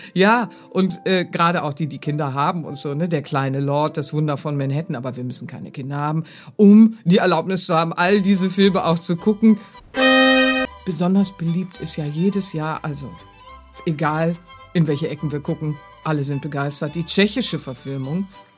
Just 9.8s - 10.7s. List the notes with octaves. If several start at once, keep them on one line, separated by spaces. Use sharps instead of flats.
C4 D#5